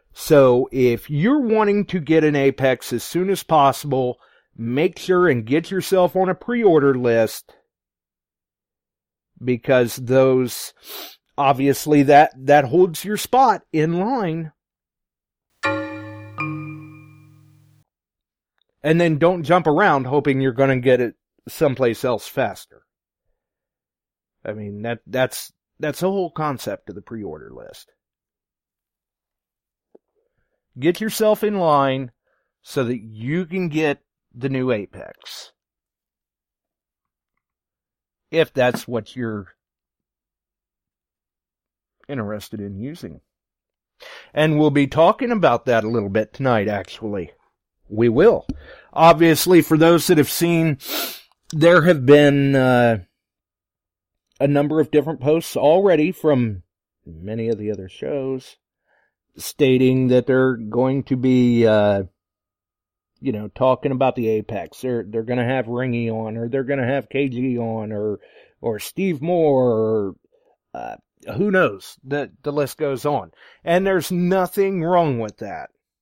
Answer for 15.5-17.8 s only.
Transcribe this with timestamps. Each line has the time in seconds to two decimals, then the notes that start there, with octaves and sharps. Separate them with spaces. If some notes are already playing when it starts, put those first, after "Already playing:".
15.63 G#2 D#4 C#5 D6 F6 A6
16.38 D3 D#4